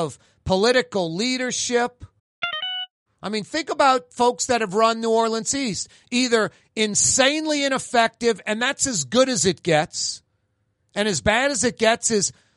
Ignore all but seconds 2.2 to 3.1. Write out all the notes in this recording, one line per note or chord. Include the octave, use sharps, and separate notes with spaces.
F5
D#5
F#5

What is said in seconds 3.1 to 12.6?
I mean, think about folks that have run New Orleans East. Either insanely ineffective, and that's as good as it gets, and as bad as it gets is